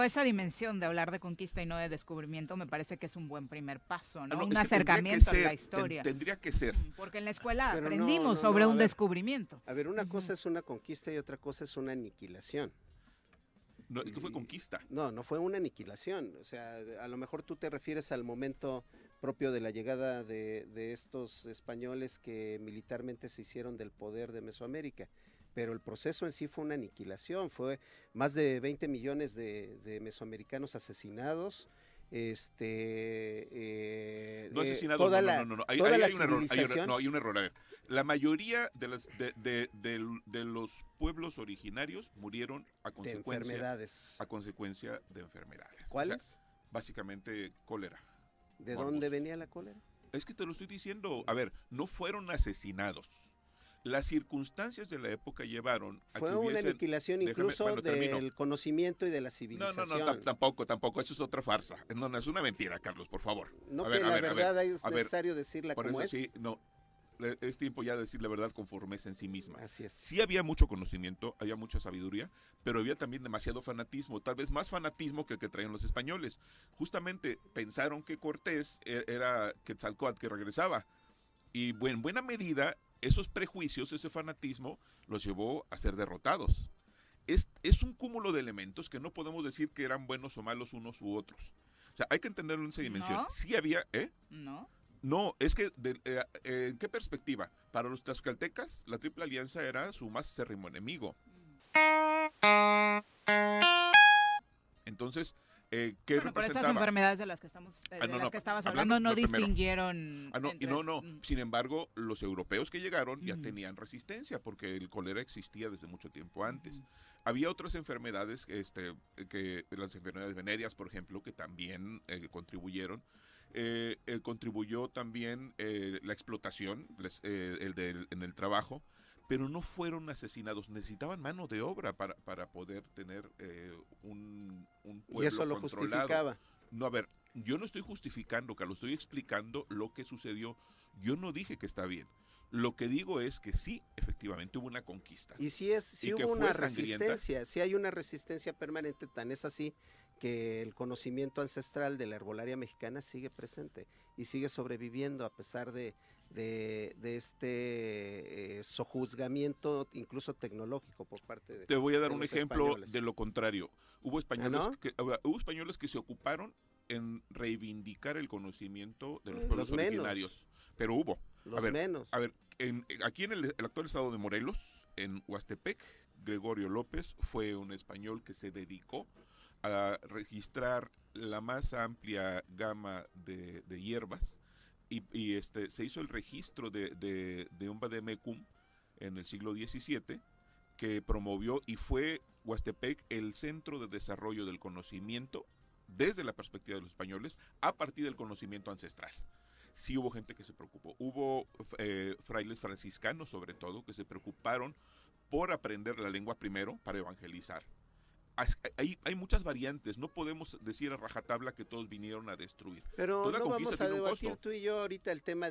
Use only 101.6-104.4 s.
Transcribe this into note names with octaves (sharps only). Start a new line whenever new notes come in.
D#4
G#3
G#3
F4
G#5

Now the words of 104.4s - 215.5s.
Entonces, eh, ¿qué Bueno, pero estas enfermedades de las que estamos, eh, Ah, de no, las no, que estabas hablando hablando no distinguieron. Ah, no, entre- no, no. Mm. Sin embargo, los europeos que llegaron ya tenían resistencia porque el cólera existía desde mucho tiempo antes. Había otras enfermedades, este, que las enfermedades venéreas, por ejemplo, que también eh, contribuyeron. Eh, contribuyó también eh, la explotación les- eh, el del- en el trabajo, pero no fueron asesinados. Necesitaban mano de obra para, para poder tener eh, un, un pueblo Y eso lo controlado. justificaba. No, a ver, yo no estoy justificando, Carlos, estoy explicando lo que sucedió. Yo no dije que está bien. Lo que digo es que sí, efectivamente hubo una conquista. Y sí, es, sí hubo una sangrienta. resistencia, sí hay una resistencia permanente, tan es así que el conocimiento ancestral de la herbolaria mexicana sigue presente y sigue sobreviviendo a pesar de, de, de este eh, sojuzgamiento incluso tecnológico por parte de Te voy a dar un ejemplo españoles. de lo contrario. Hubo españoles, ¿Ah, no? que, hubo españoles que se ocuparon en reivindicar el conocimiento de los Eh, pueblos los menos. originarios. Pero hubo. Los a ver, menos. A ver, en- aquí en el, el actual estado de Morelos, en Huastepec, Gregorio López fue un español que se dedicó a registrar la más amplia gama de, de hierbas y, y, este, se hizo el registro de, de, de un vademecum en el siglo XVII que promovió y fue Huastepec el centro de desarrollo del conocimiento desde la perspectiva de los españoles a partir del conocimiento ancestral. Sí hubo gente que se preocupó. Hubo eh, frailes franciscanos, sobre todo, que se preocuparon por aprender la lengua primero para evangelizar. As- Hay, hay muchas variantes. No podemos decir a rajatabla que todos vinieron a destruir. Pero Toda no vamos a debatir tú y yo ahorita el tema